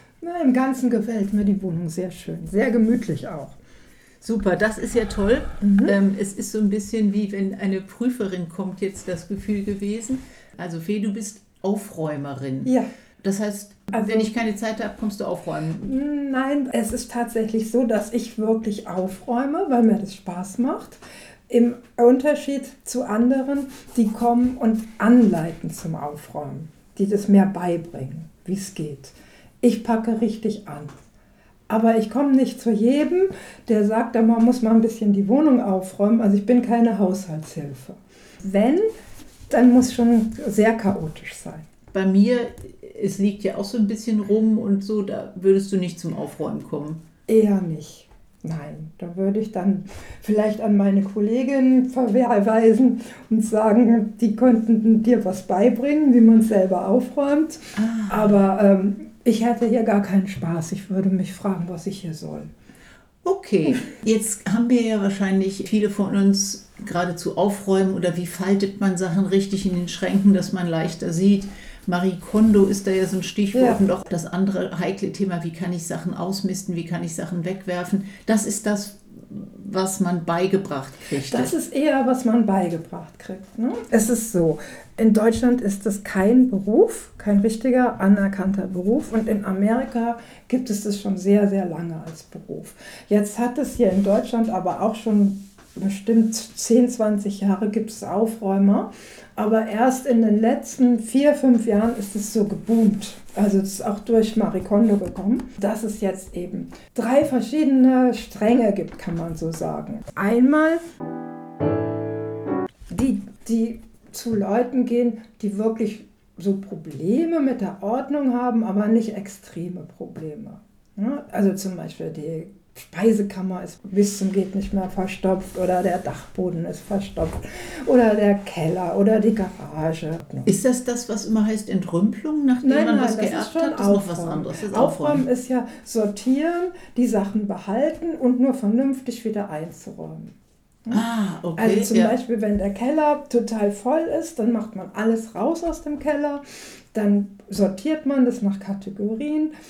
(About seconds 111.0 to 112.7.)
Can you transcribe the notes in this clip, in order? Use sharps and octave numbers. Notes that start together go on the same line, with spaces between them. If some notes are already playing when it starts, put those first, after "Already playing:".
Already playing: E3 B3 D4 G4
A2 E3 A3 D4
C#3 G3 D4 F#4